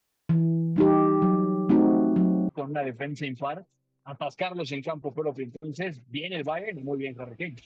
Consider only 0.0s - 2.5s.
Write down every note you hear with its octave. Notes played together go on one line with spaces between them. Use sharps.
E3
G3 D#4 G4
F#3
A3 C4 D#4 F#4
F#3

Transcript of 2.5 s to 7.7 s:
con una defensa impar atascarlos en campo propio. Entonces, bien el Bayern y muy bien Harry Kane.